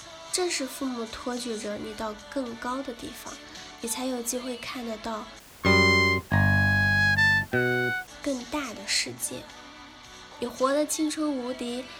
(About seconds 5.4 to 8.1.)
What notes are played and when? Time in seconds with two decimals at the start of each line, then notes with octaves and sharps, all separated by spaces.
5.65 F#2 G3 C6
6.32 G1 G#5 A#5
7.17 A5
7.53 B2 F#5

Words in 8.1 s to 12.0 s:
更大的世界。你活得青春无敌，